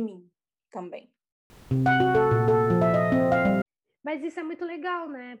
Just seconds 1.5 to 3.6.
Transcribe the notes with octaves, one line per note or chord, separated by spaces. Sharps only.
C3
F#5
F#4
A4
A#2
A4
F3
E5
D#5
C4
F5
G3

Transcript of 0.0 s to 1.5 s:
mim também.